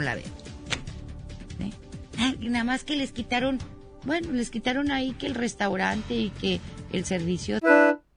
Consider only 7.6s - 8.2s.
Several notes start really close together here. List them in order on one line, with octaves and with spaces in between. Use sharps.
E4 B4 D4